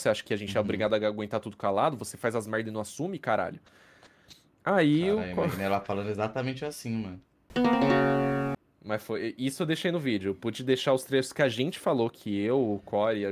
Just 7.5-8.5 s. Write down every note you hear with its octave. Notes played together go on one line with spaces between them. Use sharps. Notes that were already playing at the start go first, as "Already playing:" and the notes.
B3
A#3
C4
C#3
F#4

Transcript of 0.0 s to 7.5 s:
Você acha que a gente é uhum. é obrigado a aguentar tudo calado? Você faz as merdas e não assume, caralho? Aí Cara, o. Imaginei ela falando exatamente assim, mano.